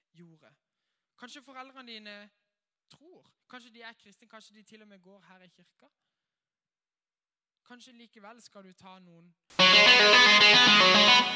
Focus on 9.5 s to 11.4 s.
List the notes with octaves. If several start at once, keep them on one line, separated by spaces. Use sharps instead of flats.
F#3
G#3
B3
G#3
B3
G#3
G#3
B3
G#3
F#3
G#3
B3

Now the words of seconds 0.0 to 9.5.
gjorde. Kanskje foreldrene dine tror. Kanskje de er kristne, kanskje de til og med går her i kirka. Kanskje likevel skal du ta noen